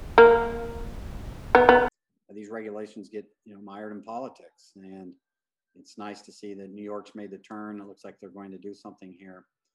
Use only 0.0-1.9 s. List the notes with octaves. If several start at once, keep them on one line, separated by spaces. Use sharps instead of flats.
A#3
B3
B3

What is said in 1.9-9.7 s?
these regulations get you know mired in politics, and it's nice to see that New York's made the turn. It looks like they're going to do something here.